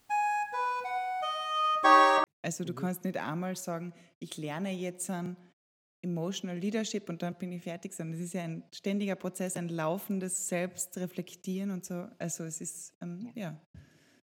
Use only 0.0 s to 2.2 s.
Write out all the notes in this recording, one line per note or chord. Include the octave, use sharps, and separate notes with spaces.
G#5
B4
F#5
D#5
D#4 G4 C#5 C#6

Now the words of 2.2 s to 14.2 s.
Also du mhm. kannst nicht einmal sagen, ich lerne jetzt an Emotional Leadership und dann bin ich fertig, sondern es ist ja ein ständiger Prozess, ein laufendes Selbstreflektieren und so. Also es ist ähm, ja